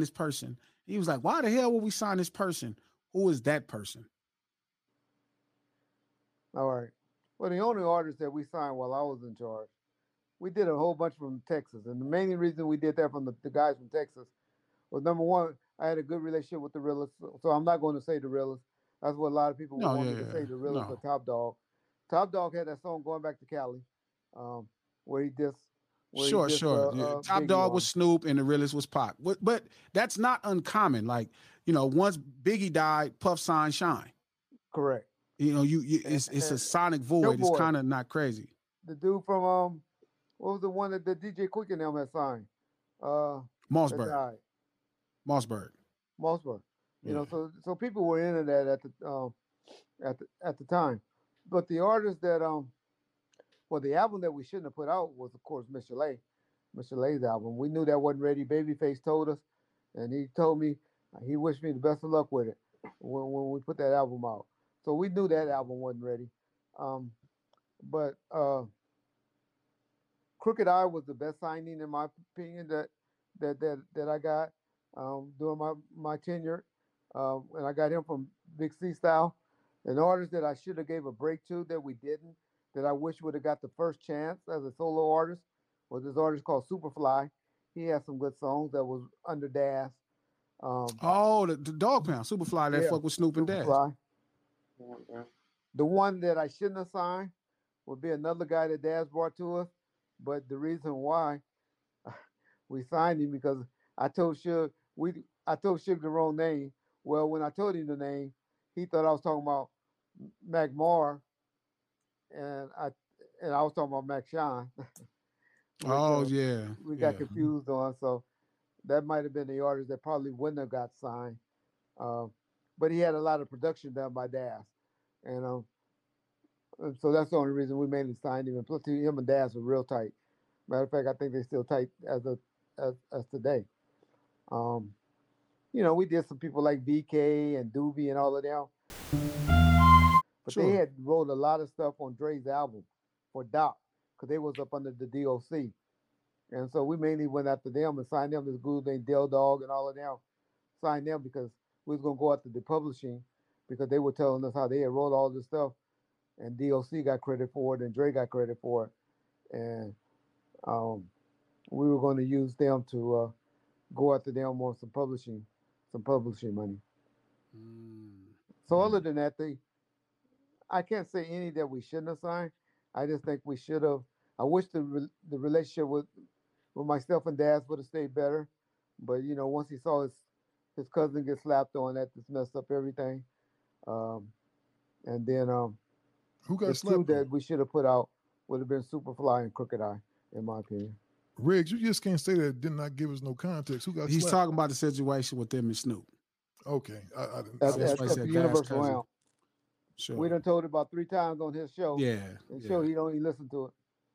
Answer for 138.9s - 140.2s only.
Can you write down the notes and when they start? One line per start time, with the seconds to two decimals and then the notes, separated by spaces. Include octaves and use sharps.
139.13 D3
139.48 E2 F5
139.81 C6